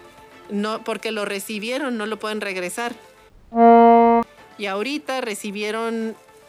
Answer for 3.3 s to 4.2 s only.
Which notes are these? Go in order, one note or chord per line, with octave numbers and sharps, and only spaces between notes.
A#3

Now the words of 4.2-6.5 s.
Y ahorita recibieron